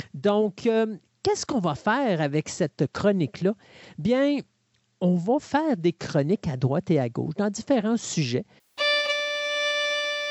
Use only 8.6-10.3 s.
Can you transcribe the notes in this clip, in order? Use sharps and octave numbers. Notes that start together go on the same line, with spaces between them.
D5
D5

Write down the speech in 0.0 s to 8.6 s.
Donc, euh, qu'est-ce qu'on va faire avec cette chronique-là? Bien, on va faire des chroniques à droite et à gauche dans différents sujets.